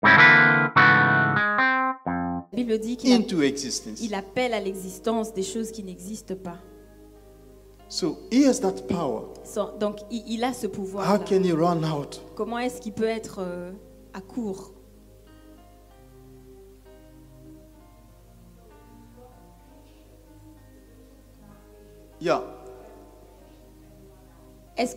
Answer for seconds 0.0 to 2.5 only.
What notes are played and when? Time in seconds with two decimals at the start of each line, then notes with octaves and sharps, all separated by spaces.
0.03 G#2 C#3 G3 C4 C#4 E4
0.16 D3 E3 A#3 C4 E4 B4
0.76 G#2 C#3 E3 A3 B3 F#4
1.36 G#3
1.58 C4
2.06 F2